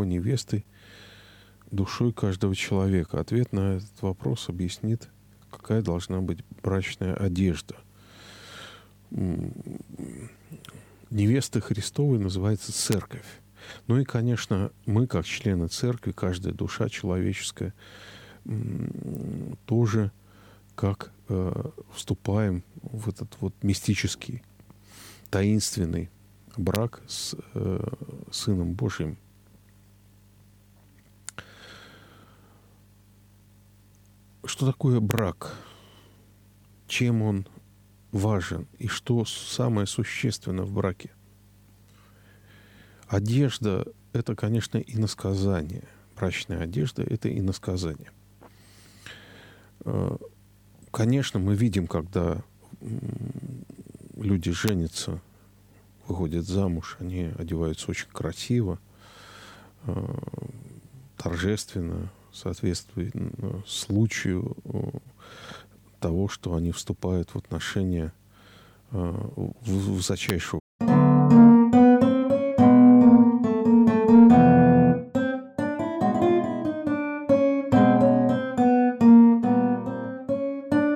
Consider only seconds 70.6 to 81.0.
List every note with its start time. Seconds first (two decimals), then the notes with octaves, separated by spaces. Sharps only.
70.81 A#3
70.88 D2 D3 F#3 B3
71.30 A#3
71.73 B3
72.01 C4
72.30 C#4
72.58 B2 G#3 B3
73.01 A#3
73.44 A3
73.65 A#3
73.87 A3
74.08 A#3
74.30 F2 C3 E3 B3
75.15 C4
75.58 D4
75.79 E4
76.01 B2 G#3 F#4
76.14 E4
76.22 F4
76.44 E4
76.65 D#4
76.87 D4
77.29 C#4
77.72 B2 G#3 C4
78.01 C#4
78.29 C4
78.57 B3
79.01 A#3
79.43 A#2 G3 B3
79.86 C4
80.29 C#4
80.72 D4